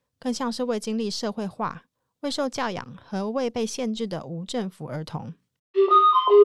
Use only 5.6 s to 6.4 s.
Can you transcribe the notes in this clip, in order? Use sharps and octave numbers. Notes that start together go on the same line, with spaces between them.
G4
D#6
C6
G#4